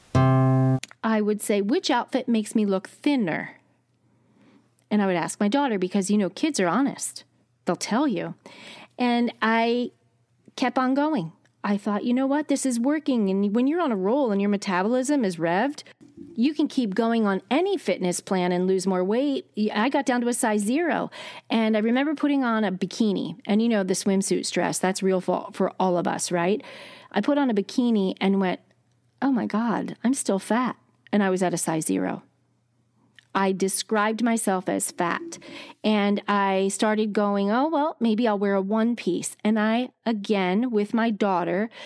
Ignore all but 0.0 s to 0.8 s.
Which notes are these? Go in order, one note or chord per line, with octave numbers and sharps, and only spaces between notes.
C3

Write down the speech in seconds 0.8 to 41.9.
I would say, Which outfit makes me look thinner? And I would ask my daughter because, you know, kids are honest. They'll tell you. And I kept on going. I thought, you know what, this is working. And when you're on a roll and your metabolism is revved, you can keep going on any fitness plan and lose more weight. I got down to a size zero. And I remember putting on a bikini. And you know, the swimsuit stress, that's real for, for all of us, right? I put on a bikini and went, oh my God, I'm still fat. And I was at a size zero. I described myself as fat. And I started going, oh, well, maybe I'll wear a one piece. And I, again, with my daughter,